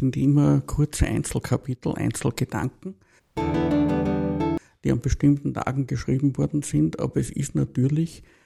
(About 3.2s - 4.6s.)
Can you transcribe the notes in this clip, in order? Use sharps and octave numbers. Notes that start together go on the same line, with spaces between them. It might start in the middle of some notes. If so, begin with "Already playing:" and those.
E2 D3 E4 A4
B3 E4
A3 D4
G3 B3
G3 B3
E4 A4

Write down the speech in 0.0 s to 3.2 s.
sind immer kurze Einzelkapitel, Einzelgedanken,